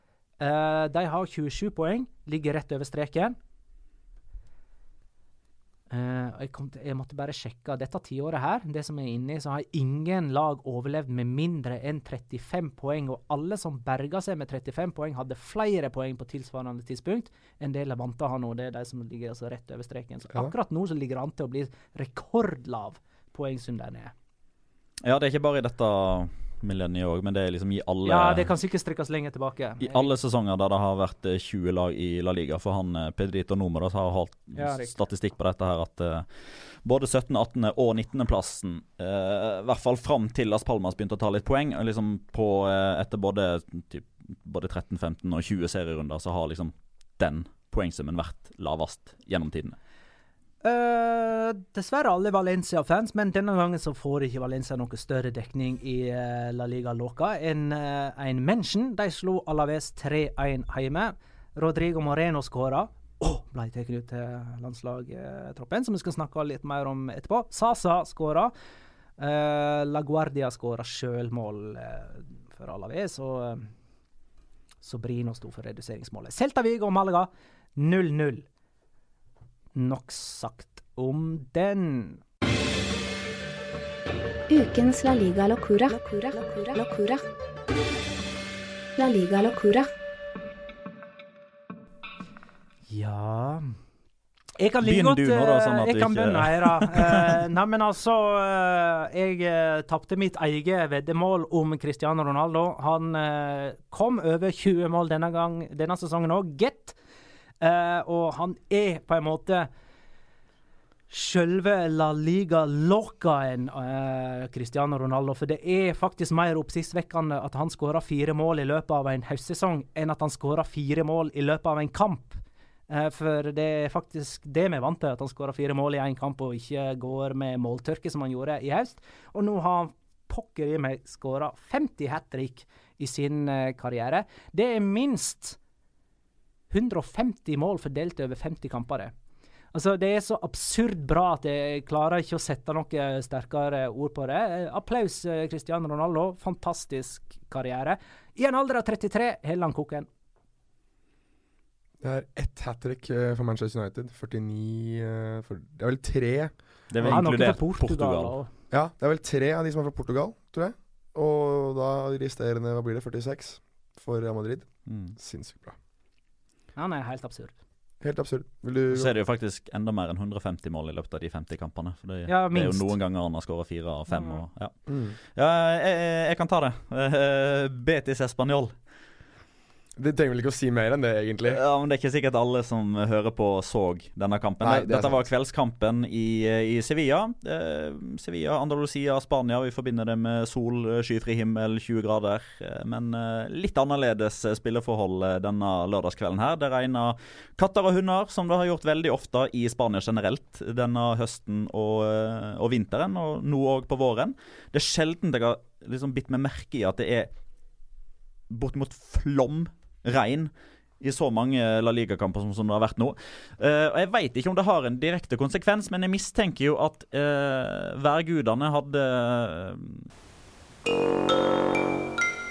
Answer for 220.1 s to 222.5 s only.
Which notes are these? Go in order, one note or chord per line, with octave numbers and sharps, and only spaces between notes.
F#1 A#4 D#7 F7
C5 E6
D7
F6 C7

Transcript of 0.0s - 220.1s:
Uh, de har 27 poeng, ligger rett over streken. Eh, jeg, kom til, jeg måtte bare sjekke dette tiåret her, det som jeg er inne i, så har ingen lag overlevd med mindre enn 35 poeng. Og alle som berga seg med 35 poeng, hadde flere poeng på tilsvarende tidspunkt enn det Levante har nå. Det er de som ligger altså rett over streken. Så Ja. akkurat nå så ligger det an til å bli rekordlav poengsum der nede. Ja, det er ikke bare i dette millenniet òg, men det er liksom i alle Ja, det kan sikkert strekkes lenger tilbake. I alle sesonger der det har vært eh, 20 lag i La Liga. For han eh, Pedrito Números har holdt Ja, statistikk på dette her at uh, både 17., 18. og 19.-plassen, uh, i hvert fall fram til Las Palmas begynte å ta litt poeng, liksom på, uh, etter både, typ, både 13, 15 og 20 serierunder, så har liksom den poengsummen vært lavest gjennom tidene. Eh, dessverre alle Valencia-fans, men denne gangen så får ikke Valencia noe større dekning i uh, La Liga Loca enn uh, en mention. De slo Alaves 3-1 hjemme. Rodrigo Moreno skåra. Oh, ble tatt ut til landslagstroppen, som vi skal snakke litt mer om etterpå. Sasa skåra. Uh, La Guardia skåra sjølmål for Alaves, og Sobrino sto for reduseringsmålet. Celta Vigo og Malaga 0-0 nok sagt om den. Ukens La Liga Locura. Locura. Locura. Locura. La Liga Locura. Ja Jeg kan like Begynn godt du nå da, sånn at Jeg du kan ikke- begynne her, da. Eh, nei, men altså eh, Jeg uh, tapte mitt eget veddemål om Cristiano Ronaldo. Han eh, kom over 20 mål denne, gang, denne sesongen òg, get. Eh, og han er på en måte Sjølve La Liga Locaen uh, Cristiano Ronaldo. For det er faktisk mer oppsiktsvekkende at han skårer fire mål i løpet av en høstsesong, enn at han skårer fire mål i løpet av en kamp. Eh, for det er faktisk det vi er vant til, at han skårer fire mål i én kamp og ikke går med måltørke som han gjorde i høst. Og nå har han pokker i meg skåra 50 hat trick i sin eh, karriere. Det er minst 150 mål fordelt over 50 kamper. Altså, Det er så absurd bra at jeg klarer ikke å sette noe sterkere ord på det. Applaus, eh, Cristiano Ronaldo. Fantastisk karriere. I en alder av 33 holder han koken. Det er ett hat trick eh, for Manchester United. 49 eh, for, Det er vel tre Det er vel noe inkludert Portugal. Portugal. Ja, det er vel tre av de som er fra Portugal, tror jeg. Og da de resterende, hva blir det, 46 for Real Madrid. Mm. Sinnssykt bra. Han er helt absurd. Helt absurd. Vil du Så er det jo faktisk enda mer enn 150 mål i løpet av de 50 kampene. For det, Ja, det er jo noen ganger han har skåra fire av fem. Ja. Og, ja. mm. ja, jeg, jeg- kan ta det. Betis Español. Det trenger vel ikke å si mer enn det, egentlig. Ja, men Det er ikke sikkert alle som hører på, så denne kampen. Nei, det Dette var kveldskampen i, i Sevilla. Eh, Sevilla, Andalusia, Spania. Vi forbinder det med sol, skyfri himmel, 20 grader. Eh, men eh, litt annerledes spilleforhold eh, denne lørdagskvelden her. Det regner katter og hunder, som det har gjort veldig ofte i Spania generelt denne høsten og, eh, og vinteren, og nå òg på våren. Det er sjelden jeg har liksom bitt meg merke i at det er bortimot flom regn i så mange La Liga-kamper som, som det har vært nå. Uh, og Jeg vet ikke om det har en direkte konsekvens, men jeg mistenker jo at uh, værgudene hadde uh,